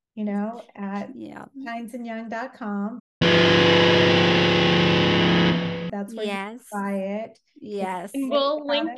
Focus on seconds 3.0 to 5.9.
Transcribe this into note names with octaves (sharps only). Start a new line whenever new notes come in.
F3 B3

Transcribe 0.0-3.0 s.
you know, at yeah. hinesandyoung.com.